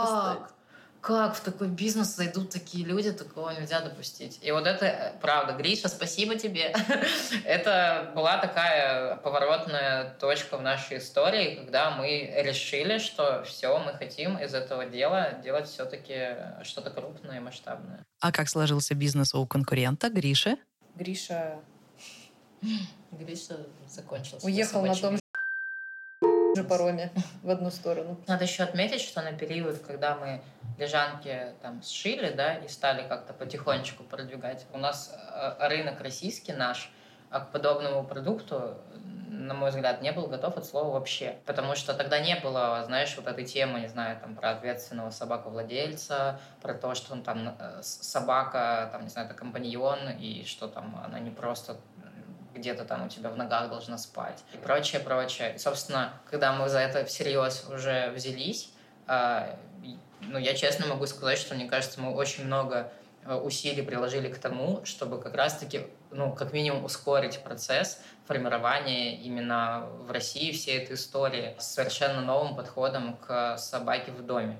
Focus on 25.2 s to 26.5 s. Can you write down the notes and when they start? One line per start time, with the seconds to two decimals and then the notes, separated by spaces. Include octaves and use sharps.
25.35 G6
26.22 F4 G#4 A4 A#5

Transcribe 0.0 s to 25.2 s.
поставить. Как в такой бизнес зайдут такие люди, такого нельзя допустить. И вот это правда. Гриша, спасибо тебе. это была такая поворотная точка в нашей истории, когда мы решили, что все, мы хотим из этого дела делать все-таки что-то крупное и масштабное. А как сложился бизнес у конкурента Гриши? Гриша Гриша закончил. Уехал на том бизнес.